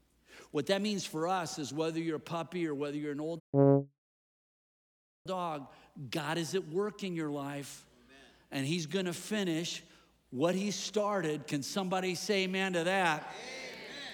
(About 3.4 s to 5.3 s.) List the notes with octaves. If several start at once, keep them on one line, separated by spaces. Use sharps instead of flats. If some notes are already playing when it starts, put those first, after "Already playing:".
C#3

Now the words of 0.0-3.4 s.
What that means for us is whether you're a puppy or whether you're an old